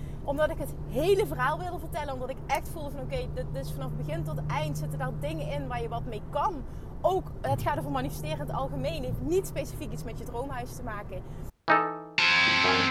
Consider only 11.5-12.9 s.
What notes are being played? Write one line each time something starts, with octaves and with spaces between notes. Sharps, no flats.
E3 D#4 A4
C4 A5
F#2 C#4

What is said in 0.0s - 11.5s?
omdat ik het hele verhaal wilde vertellen. Omdat ik echt voelde van oké, is vanaf begin tot eind zitten daar dingen in waar je wat mee kan. Ook, het gaat over manifesteren in het algemeen. Heeft niet specifiek iets met je droomhuis te maken.